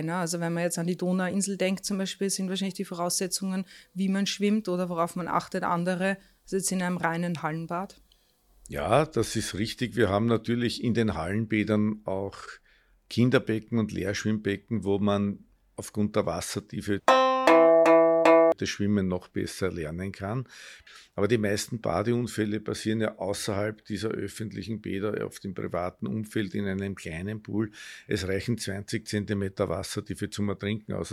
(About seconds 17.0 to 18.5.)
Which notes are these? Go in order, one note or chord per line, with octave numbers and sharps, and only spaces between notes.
C4
E3
E3
E3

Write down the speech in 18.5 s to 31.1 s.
das Schwimmen noch besser lernen kann. Aber die meisten Badeunfälle passieren ja außerhalb dieser öffentlichen Bäder, auf dem privaten Umfeld in einem kleinen Pool. Es reichen 20 Zentimeter Wassertiefe zum Ertrinken aus